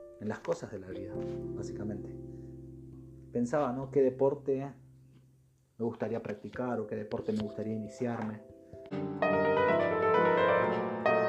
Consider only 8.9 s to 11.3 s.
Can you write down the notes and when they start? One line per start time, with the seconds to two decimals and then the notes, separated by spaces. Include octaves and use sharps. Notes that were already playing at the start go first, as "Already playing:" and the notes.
Already playing: F#2 D3 G3
9.22 F#2 D3 G3 D#5
9.33 A#4
9.45 A#4
9.57 B4
9.68 G#2 F3 G#3 E5
9.79 D5
9.91 A4
10.02 A4
10.14 G#2 F3 G#3 B4
10.25 A#4
10.37 C5
10.48 D5
10.59 A#2 F#3 A3
11.06 A#2 F#3 A3 D#5